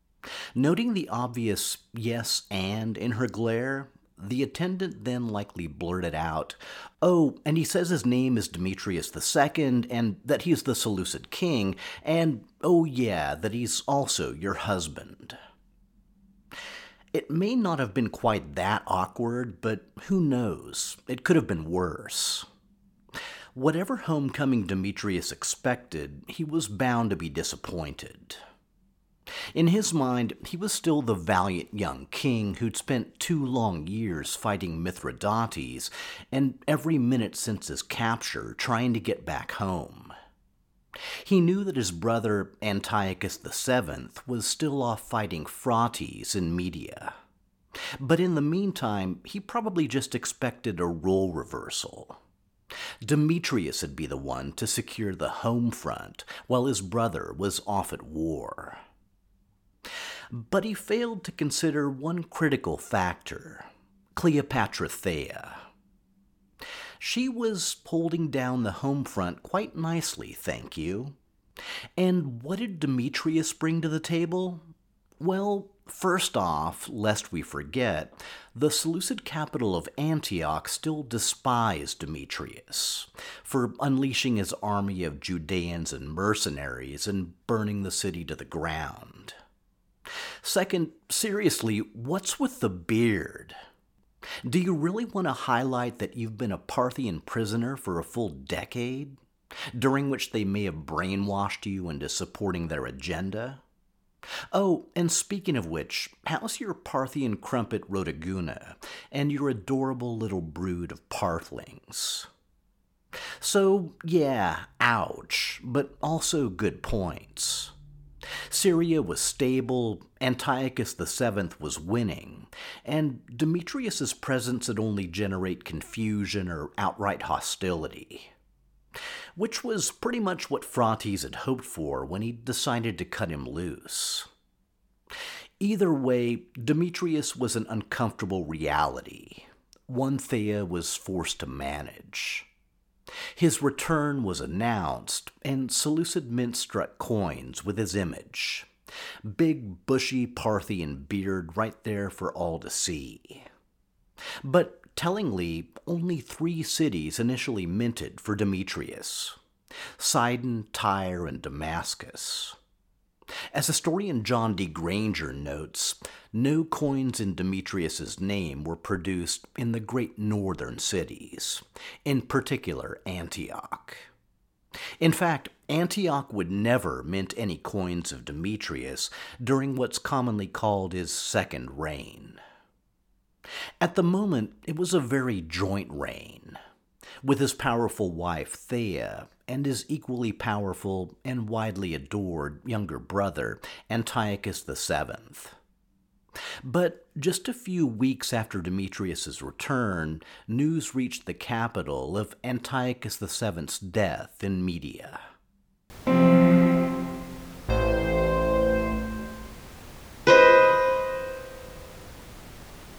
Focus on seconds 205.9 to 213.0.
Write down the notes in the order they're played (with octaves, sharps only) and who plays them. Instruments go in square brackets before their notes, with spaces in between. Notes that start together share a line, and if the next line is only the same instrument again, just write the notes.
[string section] C3 F3 F#3 [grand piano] C4
[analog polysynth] A1 C5
[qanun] B4 C5 D#5